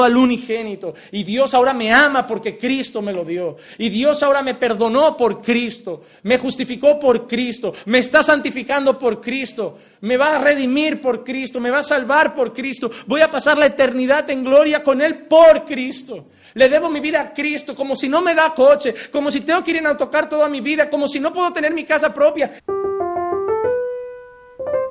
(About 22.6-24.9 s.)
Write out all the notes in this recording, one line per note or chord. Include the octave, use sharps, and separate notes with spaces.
G4
G4
F4
F4
G4
A4
B4
C5
D5
C5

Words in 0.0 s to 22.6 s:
al unigénito. Y Dios ahora me ama porque Cristo me lo dio. Y Dios ahora me perdonó por Cristo, me justificó por Cristo, me está santificando por Cristo, me va a redimir por Cristo, me va a salvar por Cristo. Voy a pasar la eternidad en gloria con Él por Cristo. Le debo mi vida a Cristo, como si no me da coche, como si tengo que ir en autocar toda mi vida, como si no puedo tener mi casa propia